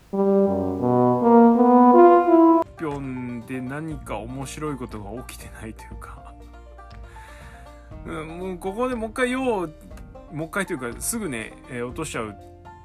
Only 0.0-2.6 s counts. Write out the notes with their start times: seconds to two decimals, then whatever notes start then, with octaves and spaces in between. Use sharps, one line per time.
0.14 G3
0.48 F#2
0.80 B2
1.22 A#3
1.56 B3
1.94 F4
2.28 E4